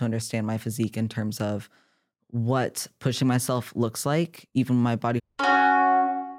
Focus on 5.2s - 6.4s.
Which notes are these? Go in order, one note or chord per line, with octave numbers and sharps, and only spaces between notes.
C#4 F#4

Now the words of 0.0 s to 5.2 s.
understand my physique in terms of what pushing myself looks like, even when my body